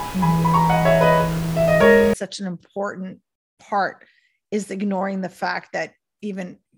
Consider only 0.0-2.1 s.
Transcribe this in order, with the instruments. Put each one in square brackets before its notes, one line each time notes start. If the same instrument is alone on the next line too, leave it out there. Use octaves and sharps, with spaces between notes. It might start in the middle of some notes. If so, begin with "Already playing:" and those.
Already playing: [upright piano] G#5 B5
[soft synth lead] F#3
[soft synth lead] E3 [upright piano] G#5 B5
[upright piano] B5
A#5 C#6
D#5 F#5
C#5 E5
B4 D#5
E5
D#5
[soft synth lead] G#3 [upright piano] A#4 C#5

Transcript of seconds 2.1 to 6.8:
such an important part. Is ignoring the fact that even